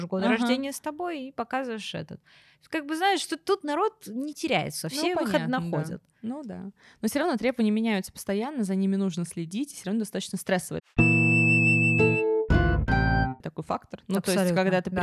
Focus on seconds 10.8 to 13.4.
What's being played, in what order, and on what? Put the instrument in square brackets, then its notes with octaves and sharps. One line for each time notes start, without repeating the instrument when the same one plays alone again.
[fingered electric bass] A#2 E3 [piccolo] E7
[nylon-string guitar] E4 A4
[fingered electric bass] G#1 D2 [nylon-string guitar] E3 E4 F4 [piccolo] F#6
[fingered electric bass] A1 [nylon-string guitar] C3 G5 [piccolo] G6